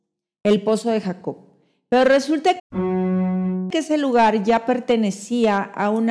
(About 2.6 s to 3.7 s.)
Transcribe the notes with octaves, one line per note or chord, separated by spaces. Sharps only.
F#3